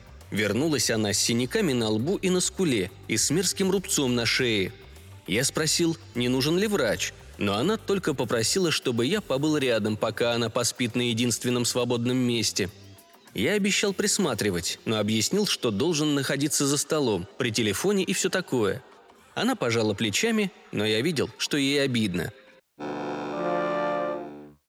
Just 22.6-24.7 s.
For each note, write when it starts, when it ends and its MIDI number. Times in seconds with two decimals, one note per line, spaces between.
22.80 24.50 38
22.80 23.30 47
22.80 23.30 53
23.33 24.25 53
23.33 24.17 74